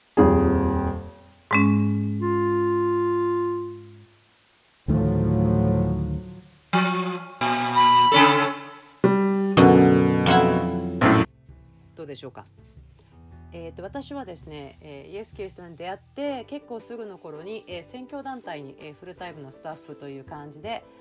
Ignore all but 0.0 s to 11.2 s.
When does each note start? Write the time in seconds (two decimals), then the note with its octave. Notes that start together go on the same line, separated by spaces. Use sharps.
0.17 D#1 F2 G#4
1.51 G#2 G#3 C#4
2.21 F4
4.88 D2 A2 D#3 F3 F#3 A3
6.73 F3
7.41 A#2
7.76 B5
8.12 C#3 C#4 A4
9.04 G3
9.57 F#2 B2 D3
10.26 F2 F#3 E4
11.01 A#1 F#2 A2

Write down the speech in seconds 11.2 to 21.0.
どうでしょうか？えーと、私はですね、えー、イエス・キリストに出会って結構すぐの頃に、えー、宣教団体に、えー、フルタイムのスタッフという感じで、